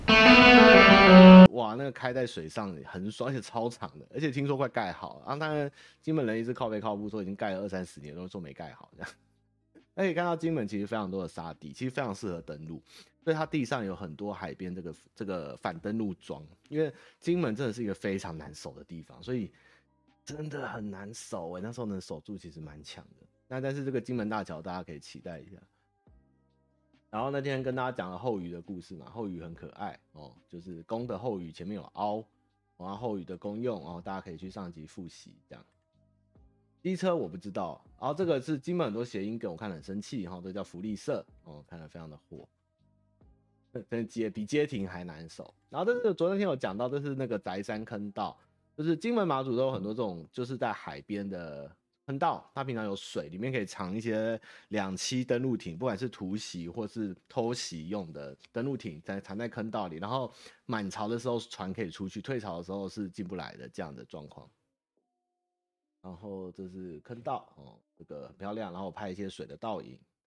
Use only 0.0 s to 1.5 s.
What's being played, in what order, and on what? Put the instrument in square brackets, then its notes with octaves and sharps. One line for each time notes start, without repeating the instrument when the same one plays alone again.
[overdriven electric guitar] A3
B3
B3
A3
G3
G3
F#3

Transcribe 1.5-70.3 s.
哇，那个开在水上很爽，而且超长的，而且听说快盖好了。然后当然，金门人一直靠北靠北说已经盖了二三十年，都说没盖好这样。可以看到金门其实非常多的沙地，其实非常适合登陆，所以它地上有很多海边这个这个反登陆桩。因为金门真的是一个非常难守的地方，所以。真的很难守哎，那时候能守住其实蛮强的。那但是这个金门大桥大家可以期待一下。然后那天跟大家讲了后鱼的故事嘛，后鱼很可爱哦，就是公的后鱼前面有凹，然后后鱼的功用哦，大家可以去上集复习这样。机车我不知道，然后这个是金门很多谐音梗，我看了很生气哈，这叫福利社哦，看了非常的火，跟街比街亭还难守。然后这是昨天天有讲到，这是那个宅山坑道。就是金门马祖都有很多这种，就是在海边的坑道，它平常有水，里面可以藏一些两栖登陆艇，不管是突袭或是偷袭用的登陆艇，在藏在坑道里，然后满潮的时候船可以出去，退潮的时候是进不来的这样的状况。然后这是坑道哦，这个很漂亮，然后我拍一些水的倒影，